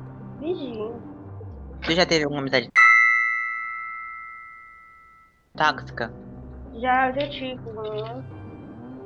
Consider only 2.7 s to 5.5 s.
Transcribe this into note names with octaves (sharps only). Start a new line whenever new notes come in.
E6 B6 C7